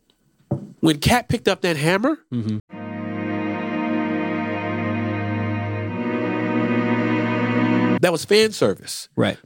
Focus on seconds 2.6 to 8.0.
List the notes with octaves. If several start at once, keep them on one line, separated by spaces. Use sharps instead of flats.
G#2 F3 A#3 D#4
A#2 F#3 B3 D#4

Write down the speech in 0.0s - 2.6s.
When Cap picked up that hammer, mm-hmm.